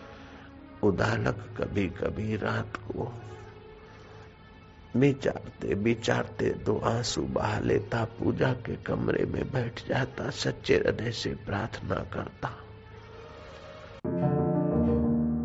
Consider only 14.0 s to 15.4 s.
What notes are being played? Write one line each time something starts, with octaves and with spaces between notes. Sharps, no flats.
F2
D3
F2
D4
D#2
D#2
D#2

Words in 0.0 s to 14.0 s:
उदालक कभी कभी रात को विचारते विचारते तो आँसू बहा लेता, पूजा के कमरे में बैठ जाता, सच्चे हृदय से प्रार्थना करता।